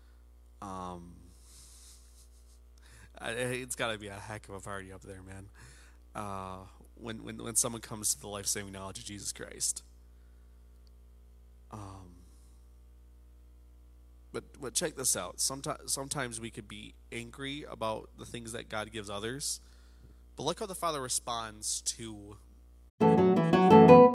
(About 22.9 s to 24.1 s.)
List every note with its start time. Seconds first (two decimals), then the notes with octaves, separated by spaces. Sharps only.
23.00 F#2 E3 A3 A4
23.18 F#3 F#4
23.36 E3 E4
23.53 F#3 F#4
23.70 F#2 E3 A3 A4
23.88 B3 B4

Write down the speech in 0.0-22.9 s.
Um, it's got to be a heck of a party up there, man. Uh, when when when someone comes to the life saving knowledge of Jesus Christ. Um, but but check this out. Sometimes sometimes we could be angry about the things that God gives others, but look how the father responds to